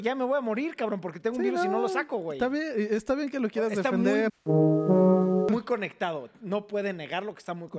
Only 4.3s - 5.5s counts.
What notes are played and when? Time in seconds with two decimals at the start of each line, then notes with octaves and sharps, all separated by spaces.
4.47 D#3 G#4
4.88 F#3